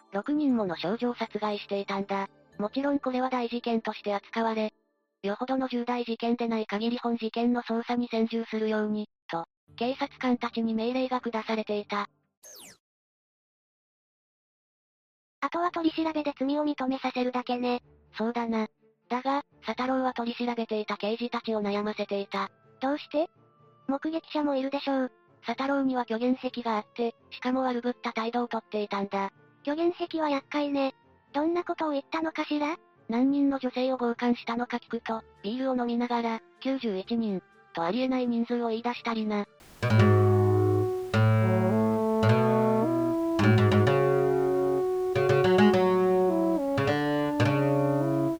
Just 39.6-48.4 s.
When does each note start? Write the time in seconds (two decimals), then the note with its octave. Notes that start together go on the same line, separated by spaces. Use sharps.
39.83 B2
39.90 A2
39.99 G#2 F#4
41.14 A2
41.42 F#3
41.72 A3
42.23 A2
42.29 B2
42.86 E4
43.39 G#2
43.43 A2 F#4
43.58 G#2
43.72 G#2
43.87 C#3
45.15 C#3 F#4
45.29 C#3
45.44 F#3
45.58 G#3
45.73 F#3
46.30 E4
46.59 C#4
46.78 C#3
46.87 D3 D4
47.40 B2
47.45 C#3
48.03 E4